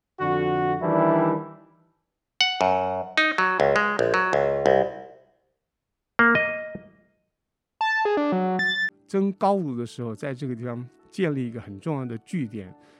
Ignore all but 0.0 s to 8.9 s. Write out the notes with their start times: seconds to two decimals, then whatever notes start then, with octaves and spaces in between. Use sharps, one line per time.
0.20 F2 D3 F#4
0.82 D#3 E3 G3 D4 E4
2.41 F#5
2.61 F#2
3.18 D#4
3.38 F#3
3.60 C#2
3.76 G#3
3.99 A#1
4.14 F#3
4.33 C#2
4.66 C2
6.19 A#3
6.35 D#5
7.81 A5
8.05 G#4
8.17 D4
8.32 F#3
8.59 A6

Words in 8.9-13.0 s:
征高卢的时候，在这个地方建立一个很重要的据点，